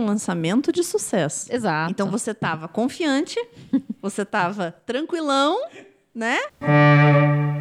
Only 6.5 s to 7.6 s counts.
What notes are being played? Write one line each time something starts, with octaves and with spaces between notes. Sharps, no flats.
D3